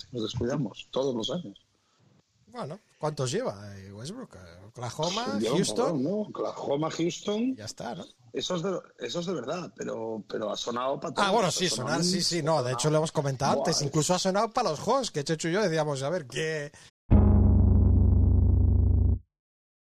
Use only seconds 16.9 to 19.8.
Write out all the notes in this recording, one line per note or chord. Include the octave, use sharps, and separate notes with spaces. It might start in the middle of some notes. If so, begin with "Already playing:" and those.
F#1 C2 F#2 G#3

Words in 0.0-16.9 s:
Nos descuidamos, todos los años. Bueno, ¿cuántos lleva eh, Westbrook? Eh, Oklahoma, Houston. montón, ¿no? Oklahoma, Houston. Ya está, ¿no? Eso es de, eso es de verdad, pero, pero ha sonado para todos. Ah, bueno, sí, sonar, sí, sí, no, de hecho lo hemos comentado Buah, antes, incluso ha sonado para los Hawks, que Chechu y yo decíamos, a ver, ¿qué,